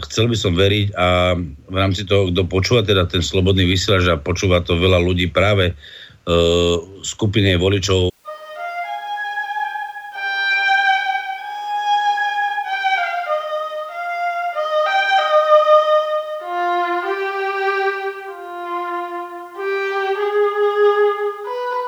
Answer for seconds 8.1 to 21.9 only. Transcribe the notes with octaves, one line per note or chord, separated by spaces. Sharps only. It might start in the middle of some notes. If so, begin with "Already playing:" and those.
D#5
F5
G#5
G5
G#5
G5
F5
D#5
F5
D#5
G5
D#5
F4
G4
F4
G4
G#4
B4